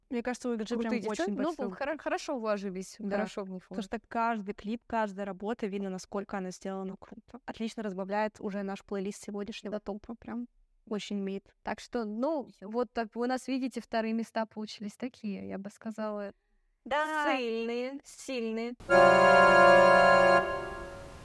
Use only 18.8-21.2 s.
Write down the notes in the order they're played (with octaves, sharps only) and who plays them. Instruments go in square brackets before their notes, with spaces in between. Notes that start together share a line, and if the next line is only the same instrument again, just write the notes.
[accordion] C3 F#3 G3 F4 C#5 F6